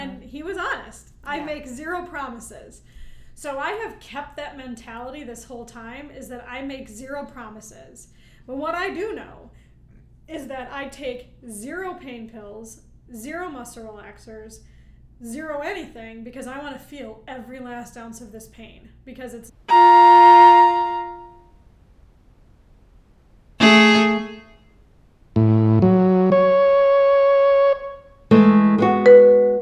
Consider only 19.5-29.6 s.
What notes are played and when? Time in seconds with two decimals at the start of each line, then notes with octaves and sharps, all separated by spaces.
19.69 F4 A#5
23.59 A3 G#4
25.36 A2
25.82 F#3
26.32 C#5
28.31 E3 G#3 A3
28.78 G#3 B3 F#4
29.06 B4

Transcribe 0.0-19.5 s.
And he was honest. I Yeah. make zero promises. So I have kept that mentality this whole time is that I make zero promises. But what I do know is that I take zero pain pills, zero muscle relaxers, zero anything because I want to feel every last ounce of this pain because it's